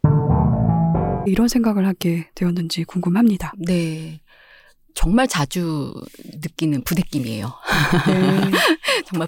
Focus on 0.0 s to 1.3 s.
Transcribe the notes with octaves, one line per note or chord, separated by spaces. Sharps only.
D3
D#2 B2 F#3 A3
A1
E3
F#1 B2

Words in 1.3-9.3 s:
이런 생각을 하게 되었는지 궁금합니다. 네. 정말 자주 느끼는 부대낌이에요. 네. 정말